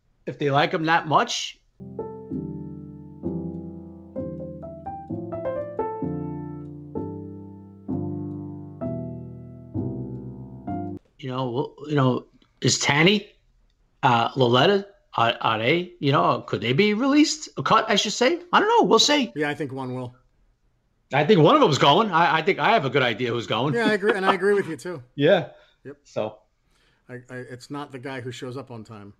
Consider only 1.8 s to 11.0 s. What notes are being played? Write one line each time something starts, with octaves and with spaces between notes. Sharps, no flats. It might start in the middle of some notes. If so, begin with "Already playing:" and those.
Already playing: F2 C3 G3
A4
E2 D3 G3
F2 E3 G3
E2 D3 G3 C5
C5
E5
G5
A2 F3
E5
C5
D5
A4
F2 D3 F3
G2 E3 G3 A4
G2 D3 F3
E2 B2 G3 E5
C2 B2 G3
G2 F3 F5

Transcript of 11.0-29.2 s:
you know, you know, is Tanney, uh, Lauletta, are, are they, you know, could they be released, cut? I should say. I don't know. We'll see. Yeah, I think one will. I think one of them's going. I, I think I have a good idea who's going. Yeah, I agree, and I agree with you too. yeah. Yep. So, I, I, it's not the guy who shows up on time.